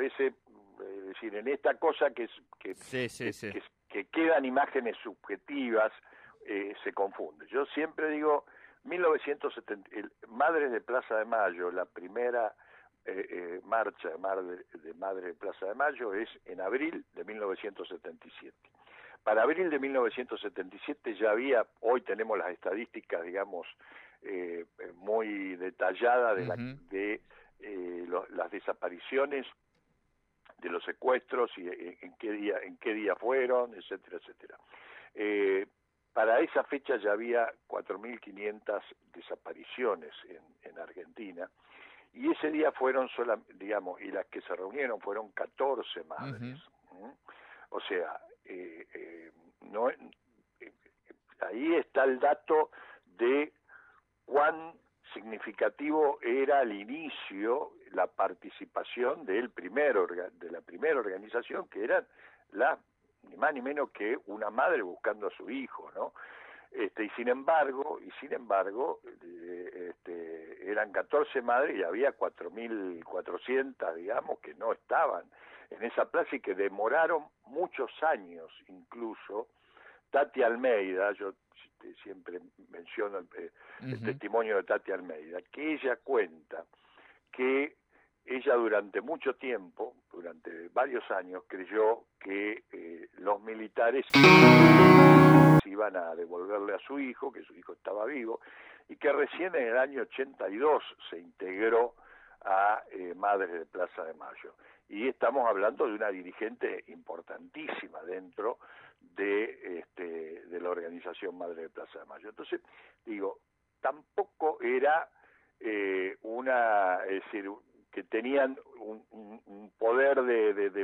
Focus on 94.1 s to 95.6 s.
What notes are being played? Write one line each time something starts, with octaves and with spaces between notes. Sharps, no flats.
C#3
D#3 F#3
B2
E4
F#3
C#4
C#4
C#4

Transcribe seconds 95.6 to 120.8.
iban a devolverle a su hijo, que su hijo estaba vivo, y que recién en el año 82 se integró a eh, Madres de Plaza de Mayo. y estamos hablando de una dirigente importantísima dentro de, este, de la organización Madre de Plaza de Mayo. Entonces, digo, tampoco era eh, una, es decir, que tenían un, poder de,